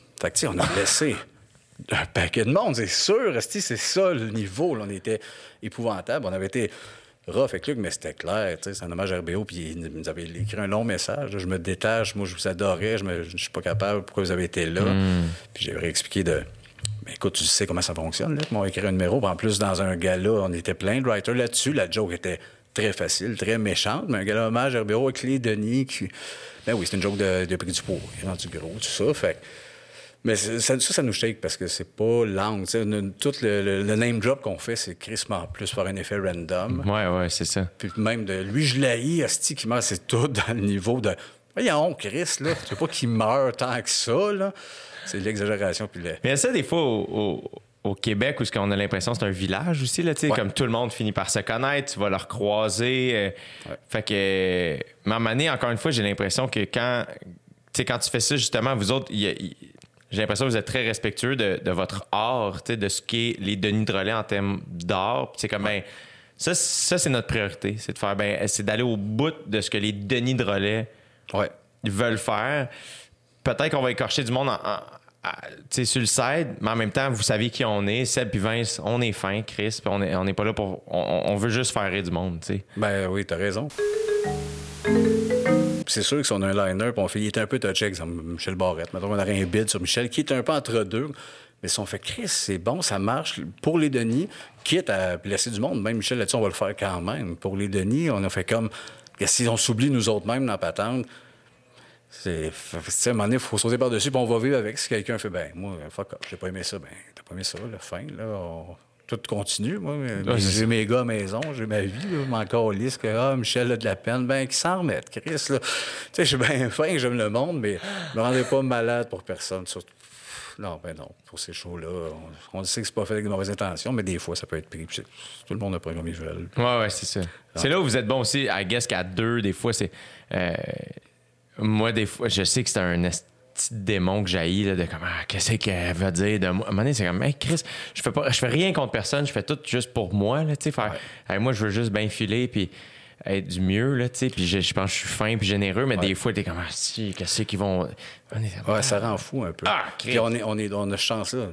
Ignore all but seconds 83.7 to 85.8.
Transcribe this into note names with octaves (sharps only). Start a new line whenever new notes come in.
G#4
A4
G#4
D2 D3 G3
G2 E3 A3 C4 G#4
A#4
A4
B4
D#3 F#3 A#3 D#4 C5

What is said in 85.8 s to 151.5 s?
Puis c'est sûr que si on a un liner, puis on fait, il est un peu touché, exemple Michel Barrette. Mettons qu'on aurait un bid sur Michel, qui est un peu entre deux. Mais si on fait, Chris, c'est bon, ça marche pour les Denis, quitte à blesser du monde. Même Michel, là-dessus, on va le faire quand même. Pour les Denis, on a fait comme, si on s'oublie nous autres mêmes dans la patente, c'est, fait- tu sais, à un moment donné, il faut sauter par-dessus, puis on va vivre avec. Si quelqu'un fait, ben, moi, fuck off, j'ai pas aimé ça, ben, t'as pas aimé ça, la fin, là, on- tout continue, moi. Ouais, c'est j'ai mes gars à maison, j'ai ma vie, là, je m'en calisse que, ah, Michel a de la peine, ben, qu'il s'en remette, Chris, là. Tu sais, je suis bien fin, j'aime le monde, mais je me rendais pas malade pour personne, surtout. Non, ben non, pour ces shows-là, on, on sait que c'est pas fait avec de mauvaises intentions, mais des fois, ça peut être pris, puis tout le monde n'a pas comme ils veulent. Ouais, ouais, c'est ça. C'est là où vous êtes bon aussi. I guess qu'à deux, des fois, c'est. euh, moi, des fois, je sais que c'est un de démon que j'haïs, là, de comment, ah, qu'est-ce qu'elle veut dire de moi? À un moment donné, c'est comme, hey, Chris, je fais pas, je fais rien contre personne, je fais tout juste pour moi, là, tu sais, faire, hey, moi, je veux juste bien filer, puis être du mieux, là, tu sais, puis je, je pense que je suis fin puis généreux, mais des fois, t'es comme, ah, si, qu'est-ce qu'ils vont. On est- Ouais, ça rend fou un peu. Ah, Puis on, est, on, est, on a ce chance-là.